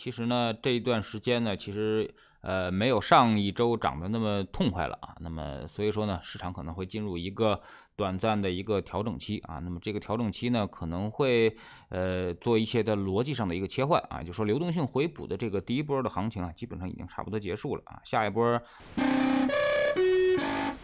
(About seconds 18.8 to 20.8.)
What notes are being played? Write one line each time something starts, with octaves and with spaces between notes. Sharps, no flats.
C4 D4
C#5 D5
F#4
C#4 E4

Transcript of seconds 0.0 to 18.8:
其实呢，这一段时间呢，其实。呃，没有上一周涨得那么痛快了啊，那么所以说呢，市场可能会进入一个短暂的一个调整期啊，那么这个调整期呢，可能会呃做一些的逻辑上的一个切换啊，就说流动性回补的这个第一波的行情啊，基本上已经差不多结束了啊，下一波